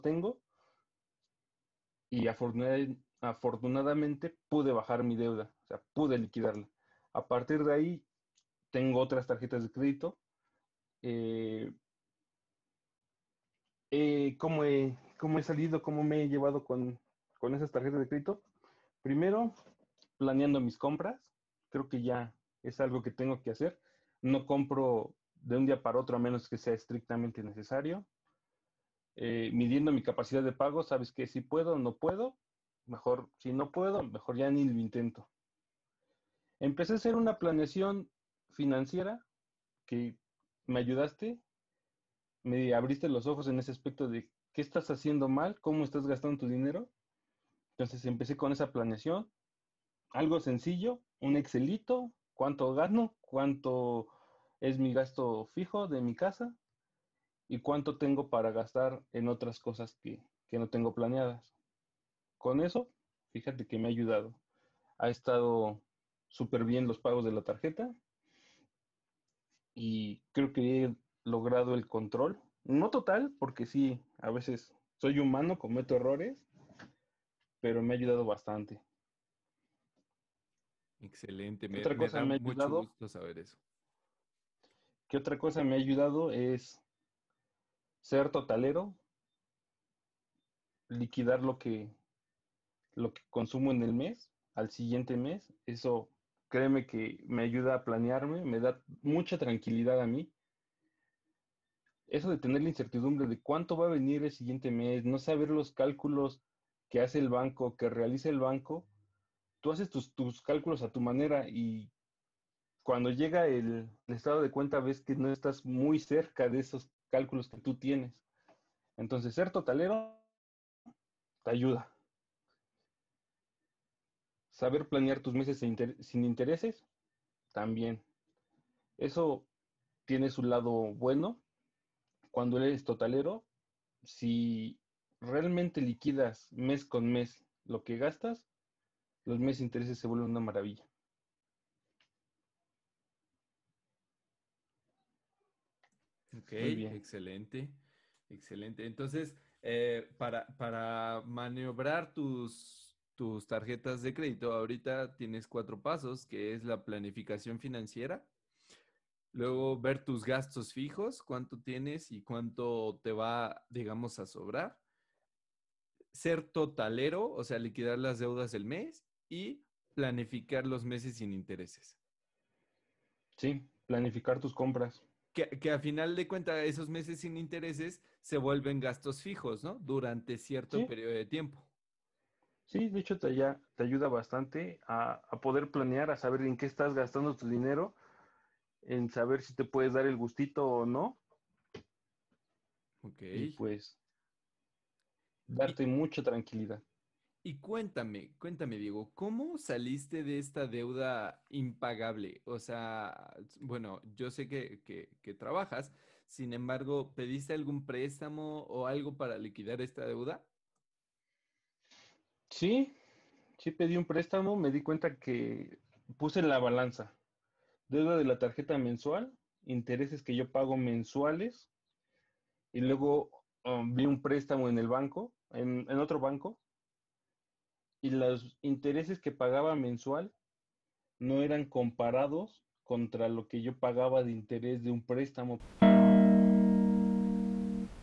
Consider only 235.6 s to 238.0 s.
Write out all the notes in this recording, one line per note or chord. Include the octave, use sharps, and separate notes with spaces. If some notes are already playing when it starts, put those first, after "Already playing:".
G3 A#3 D#4 E5